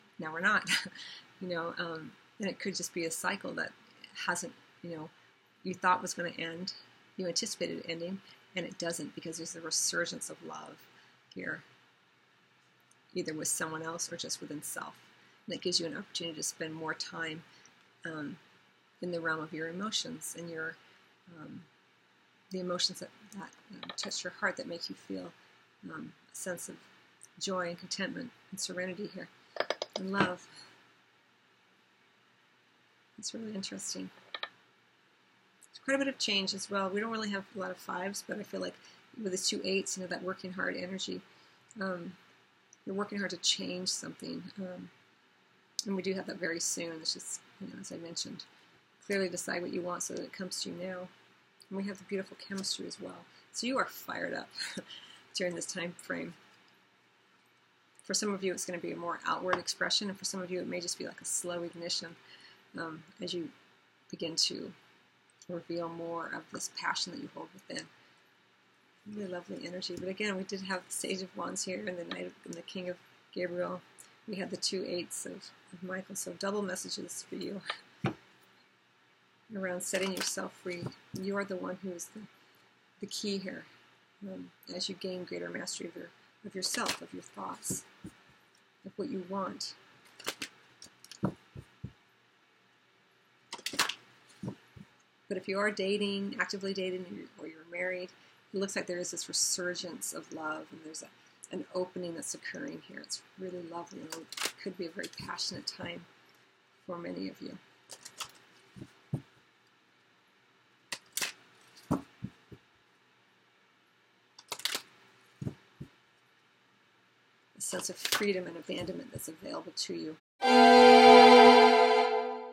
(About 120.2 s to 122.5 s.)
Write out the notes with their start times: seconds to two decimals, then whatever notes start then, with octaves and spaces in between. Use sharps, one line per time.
120.43 B3 A4 B4 F5 G5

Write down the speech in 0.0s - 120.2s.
now we're not. You know um, and it could just be a cycle that hasn't you know you thought was going to end you anticipated ending and it doesn't because there's a resurgence of love here either with someone else or just within self and that gives you an opportunity to spend more time um, in the realm of your emotions and your um, the emotions that, that uh, touch your heart that make you feel um, a sense of joy and contentment and serenity here and love. It's really interesting. It's quite a bit of change as well. We don't really have a lot of fives, but I feel like with the two eights, you know, that working hard energy, um, you're working hard to change something. Um, and we do have that very soon. It's just, you know, as I mentioned, clearly decide what you want so that it comes to you now. And we have the beautiful chemistry as well. So you are fired up. during this time frame. For some of you, it's going to be a more outward expression, and for some of you, it may just be like a slow ignition um, as you begin to reveal more of this passion that you hold within. Really lovely energy. But again, we did have the Sage of Wands here, and the Knight of, and the King of Gabriel. We had the two eights of, of Michael, so double messages for you around setting yourself free. You are the one who is the, the key here um, as you gain greater mastery of, your, of yourself, of your thoughts, of what you want. But if you are dating, actively dating, or you're married, it looks like there is this resurgence of love, and there's a, an opening that's occurring here. It's really lovely, and it could be a very passionate time for many of you. A sense of freedom and abandonment that's available to you.